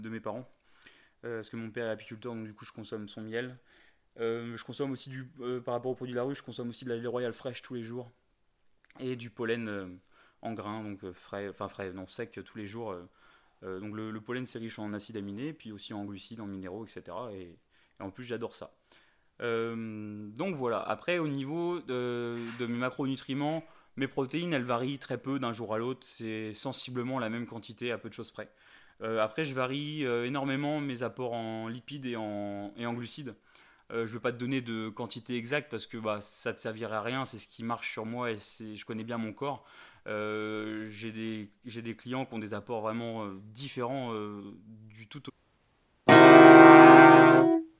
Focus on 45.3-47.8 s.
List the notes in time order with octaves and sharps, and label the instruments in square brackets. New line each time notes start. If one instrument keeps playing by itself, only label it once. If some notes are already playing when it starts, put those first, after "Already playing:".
[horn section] C3 D#3 [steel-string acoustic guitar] E4 F#4